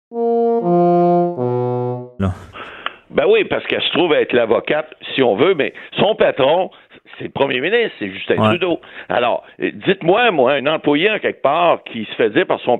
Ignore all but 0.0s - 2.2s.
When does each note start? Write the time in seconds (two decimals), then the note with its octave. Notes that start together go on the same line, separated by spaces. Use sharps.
0.14 A#3
0.62 F3
1.37 B2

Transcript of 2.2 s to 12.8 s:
là. Ben oui, parce qu'elle se trouve être l'avocate, si on veut, mais son patron, c'est le premier ministre, c'est Justin Trudeau. Alors, euh, dites-moi, moi, un employé en quelque part qui se fait dire par son